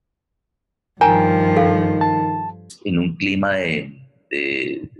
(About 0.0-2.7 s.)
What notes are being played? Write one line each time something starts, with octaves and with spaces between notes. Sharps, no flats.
G2 D#3 F3 A#4 G5 G#5 A#5
A4 F5
A5